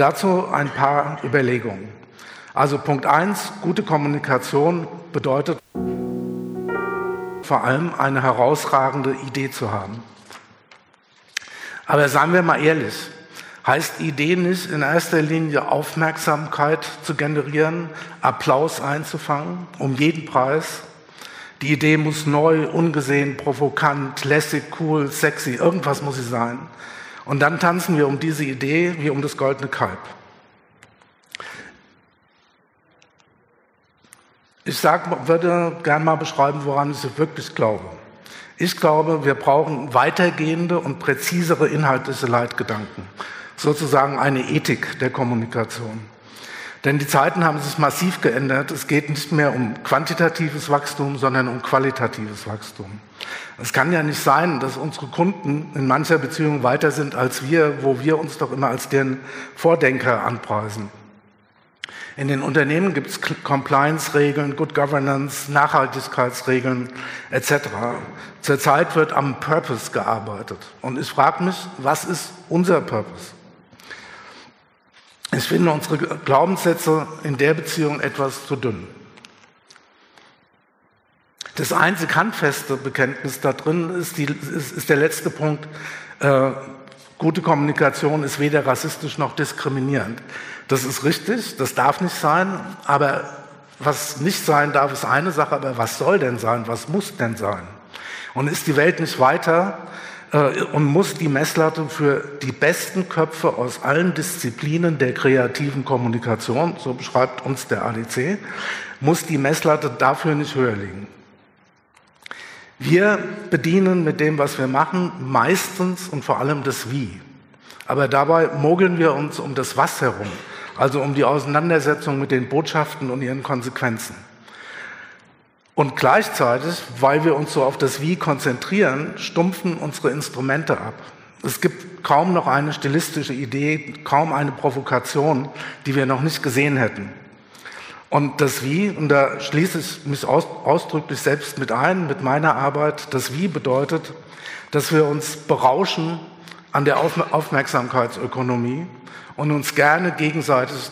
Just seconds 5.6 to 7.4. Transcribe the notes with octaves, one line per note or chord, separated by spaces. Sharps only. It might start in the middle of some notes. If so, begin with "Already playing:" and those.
E2 B2 F#3 A#3 F#4
F#4
A#4
G4
F#4